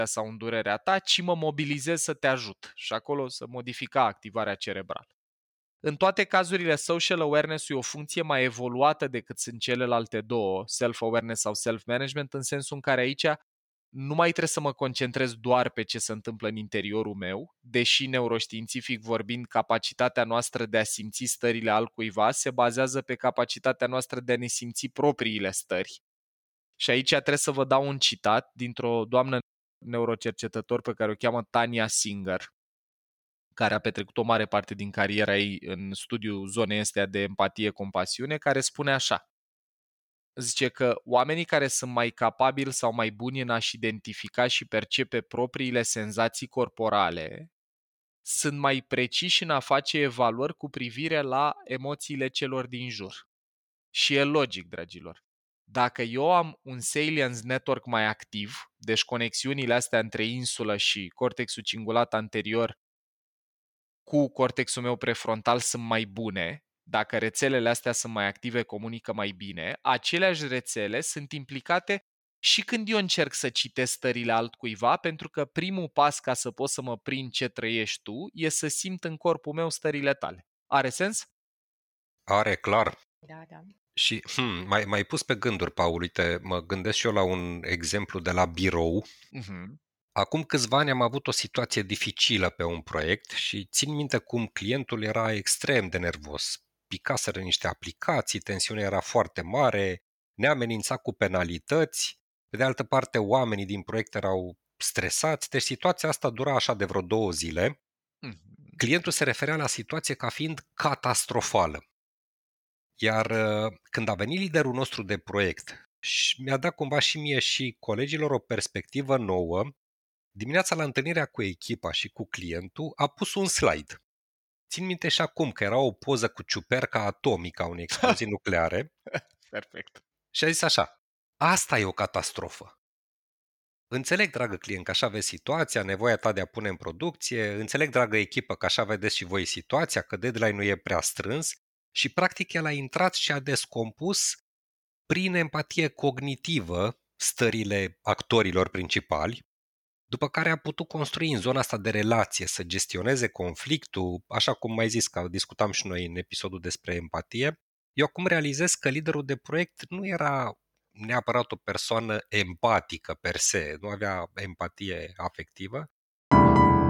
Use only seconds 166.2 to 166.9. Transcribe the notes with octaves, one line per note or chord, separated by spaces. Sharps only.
E1 D2 C3 E3 G3 B5
B5